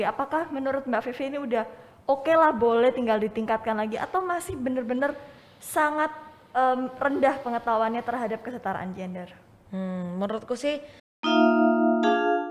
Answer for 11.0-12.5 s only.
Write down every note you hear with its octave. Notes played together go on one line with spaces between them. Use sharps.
A#3 D#4 F4 E5 F5
D4 F4 G#4 F5 A5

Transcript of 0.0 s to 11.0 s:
Apakah menurut Mbak Vivi ini udah oke lah boleh tinggal ditingkatkan lagi atau masih bener-bener sangat em, rendah pengetahuannya terhadap kesetaraan gender? Hmm, menurutku sih